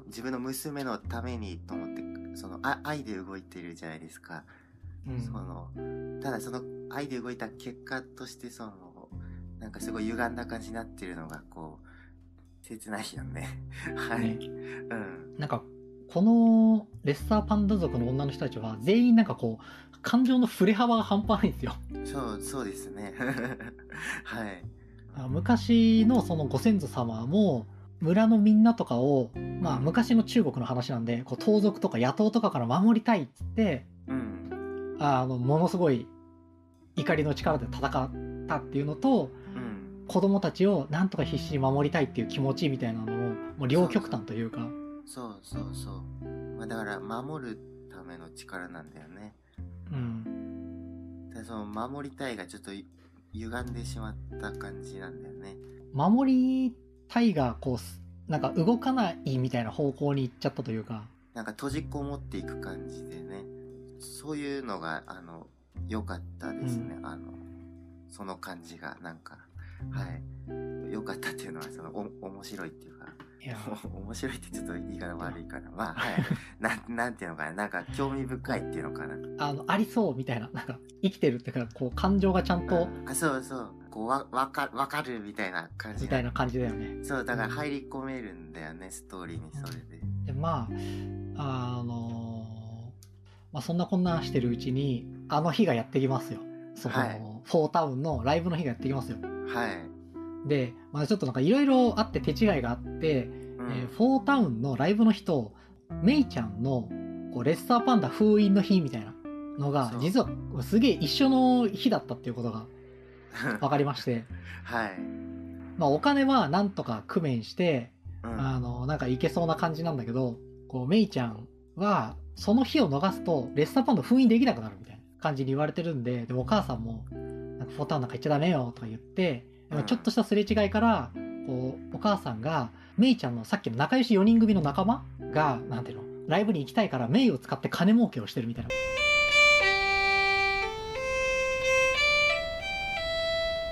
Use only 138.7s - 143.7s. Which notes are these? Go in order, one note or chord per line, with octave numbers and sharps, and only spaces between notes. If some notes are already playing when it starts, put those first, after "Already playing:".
Already playing: C5
D5
D5
G4
A4
C5
C5
D5
E5
G5
E5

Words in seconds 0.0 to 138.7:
自分の娘のためにと思って、その、あ愛で動いてるじゃないですか。うんその、ただその愛で動いた結果として、その、なんかすごい歪んだ感じになってるのが、こう、切ないよね。はい。ねうん。なんか、このレッサーパンダ族の女の人たちは全員なんかこう、感情の振れ幅が半端ないんですよ。そう、そうですね。はい。あ昔のそのご先祖様も、村のみんなとかを、まあ昔の中国の話なんで、こう盗賊とか野党とかから守りたいっつって、うん。あの、ものすごい怒りの力で戦ったっていうのと、うん。子供たちをなんとか必死に守りたいっていう気持ちみたいなのも、もう両極端というか、そうそうそう。まあだから、守るための力なんだよね。うん。でその、守りたいがちょっとい歪んでしまった感じなんだよね。守りたいが、こうす、なんか動かないみたいな方向に行っちゃったというか、なんか閉じこもっていく感じでね。そういうのが、あの、良かったですね。あの、その感じが、なんか、はい。良かったっていうのは、その、お、面白いっていうか、いや、お 面白いってちょっと言い方悪いから、まあ、はい。なん、なんていうのかな、なんか興味深いっていうのかな。あの、ありそうみたいな、なんか、生きてるっていうか、こう、感情がちゃんと、うんあ、そうそう。こう、わ、わか、わかるみたいな感じ。みたいな感じだよね。そう、だから入り込めるんだよね、ストーリーにそれで。で、まあ、あのまあ、そんなこんなしてるうちに、あの日がやってきますよ。その、はいフォータウンのライブの日がやってきますよ。はい。で、まあちょっとなんかいろいろあって手違いがあって、うん。えーフォータウンのライブの日と、メイちゃんの、こう、レッサーパンダ封印の日みたいなのが実はすげえ一緒の日だったっていうことが分かりまして、はい。まあお金はなんとか工面して、うん。あの、なんかいけそうな感じなんだけど、こう、メイちゃんは、その日を逃すと、レッサーパンダ封印できなくなるみたいな感じに言われてるんで、でもお母さんも、なんかフォータウンなんか行っちゃダメよとか言って、ちょっとしたすれ違いから、こう、お母さんが、メイちゃんのさっきの仲良し4人組の仲間が、なんていうの、ライブに行きたいからメイを使って金儲けをしてるみたいな。